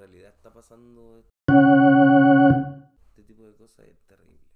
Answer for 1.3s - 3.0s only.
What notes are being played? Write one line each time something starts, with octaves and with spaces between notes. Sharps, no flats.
C#3 C#4 F#5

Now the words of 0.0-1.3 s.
realidad está pasando